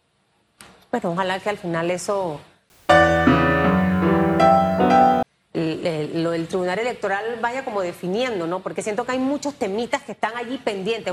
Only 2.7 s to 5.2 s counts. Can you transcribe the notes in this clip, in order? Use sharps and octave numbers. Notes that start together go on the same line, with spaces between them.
E2 D5 F#5
C#3 E3
F#2
E3 G3
F#2 E5 G5
D3 F#3 B3
E5 G5